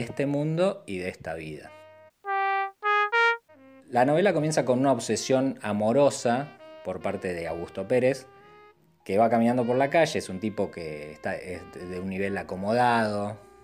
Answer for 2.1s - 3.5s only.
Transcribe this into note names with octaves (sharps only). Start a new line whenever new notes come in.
G4
G#4
A#4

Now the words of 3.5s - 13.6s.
La novela comienza con una obsesión amorosa por parte de Augusto Pérez, que va caminando por la calle, es un tipo que está de un nivel acomodado,